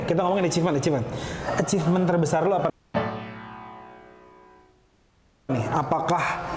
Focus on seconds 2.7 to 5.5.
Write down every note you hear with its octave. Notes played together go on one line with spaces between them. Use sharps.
B1 A2 A4 D5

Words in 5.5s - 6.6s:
nih? Apakah